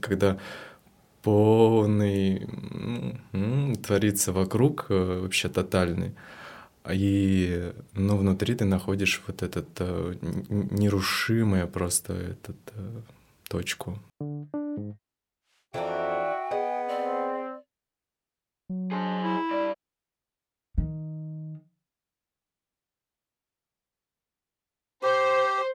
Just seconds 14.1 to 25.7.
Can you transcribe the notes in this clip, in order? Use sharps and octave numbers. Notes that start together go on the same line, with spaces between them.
D3
D4
G#2
F2 E3 A#3 D4 F#4 E5 G5
B3 G#4 D#5 F#5
C4 D5
F#3
D4 G#4 C5
E4
G2 D5
D#3
G4 C5